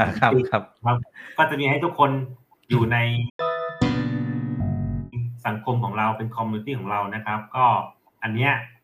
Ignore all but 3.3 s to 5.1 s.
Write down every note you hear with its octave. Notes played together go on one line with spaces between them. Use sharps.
B4 E5 D#6 A6
A#2 C#3 F#3 B3 D4
G1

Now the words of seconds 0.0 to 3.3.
ครับครับครับก็จะมีให้ทุกคนอยู่ใน